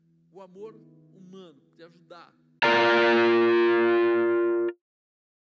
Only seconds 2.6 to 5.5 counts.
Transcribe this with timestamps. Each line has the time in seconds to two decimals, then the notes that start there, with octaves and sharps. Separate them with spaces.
2.63 F4 A#4 D5 A#5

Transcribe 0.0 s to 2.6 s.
o amor humano de ajudar.